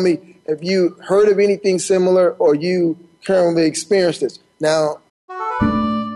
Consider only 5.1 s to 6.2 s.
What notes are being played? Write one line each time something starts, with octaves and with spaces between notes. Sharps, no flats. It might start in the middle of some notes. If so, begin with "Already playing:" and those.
F#4
A4
B4
A2 A3 D4 D5